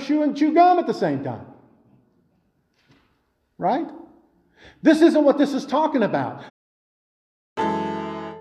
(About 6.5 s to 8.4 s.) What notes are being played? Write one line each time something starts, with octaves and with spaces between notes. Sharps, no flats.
F#2 E3 G#3 A4 A5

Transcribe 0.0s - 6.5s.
shoe and chew gum at the same time. Right? This isn't what this is talking about.